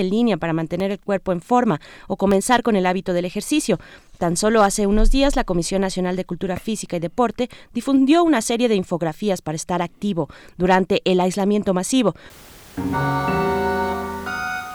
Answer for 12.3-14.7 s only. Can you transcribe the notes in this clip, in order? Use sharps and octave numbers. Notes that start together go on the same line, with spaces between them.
F#2 C3
C#2 F#3 A#3 F#5
E2 G3 E7
F#5 D#6 F6